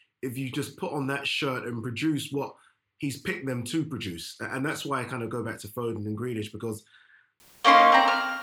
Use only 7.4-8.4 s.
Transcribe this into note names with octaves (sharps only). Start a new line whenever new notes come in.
A#3 C#4 D#4 C6
C4 A#5
F6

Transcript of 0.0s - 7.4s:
if you just put on that shirt and produce what he's picked them to produce. And that's why I kind of go back to Foden and Grealish because